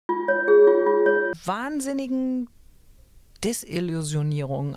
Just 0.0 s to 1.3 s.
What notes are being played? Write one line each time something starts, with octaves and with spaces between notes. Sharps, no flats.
F4
C#5
G#4
F4
F4
C#5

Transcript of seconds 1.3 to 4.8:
wahnsinnigen Desillusionierung.